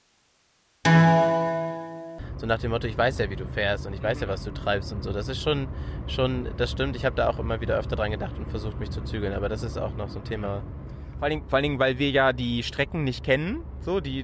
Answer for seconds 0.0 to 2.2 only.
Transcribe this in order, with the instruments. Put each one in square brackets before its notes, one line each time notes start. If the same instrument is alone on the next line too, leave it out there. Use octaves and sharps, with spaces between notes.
[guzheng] E3